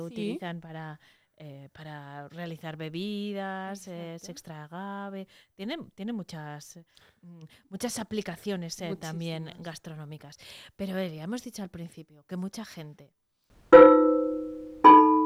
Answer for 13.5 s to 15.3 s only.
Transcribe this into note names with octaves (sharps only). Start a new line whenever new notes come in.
D#4 F4 B4 C5 E6
D#4 A4 B5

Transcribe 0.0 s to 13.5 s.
utilizan para, eh, para realizar bebidas, eh, se extrae agave. Tiene, tiene muchas, mm, muchas aplicaciones eh, también gastronómicas. Pero Elia, hemos dicho al principio que mucha gente